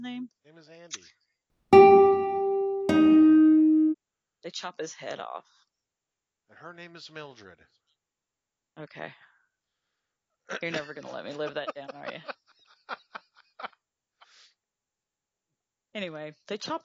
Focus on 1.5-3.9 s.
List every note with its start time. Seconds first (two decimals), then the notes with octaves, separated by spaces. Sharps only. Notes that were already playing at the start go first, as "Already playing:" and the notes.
1.73 G4
2.89 D#4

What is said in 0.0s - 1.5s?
name? His Name is Andy.